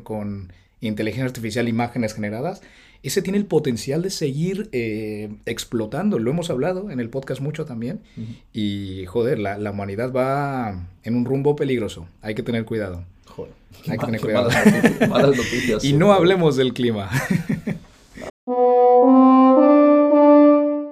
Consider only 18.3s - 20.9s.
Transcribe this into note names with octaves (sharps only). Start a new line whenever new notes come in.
B3
C4
D4
D4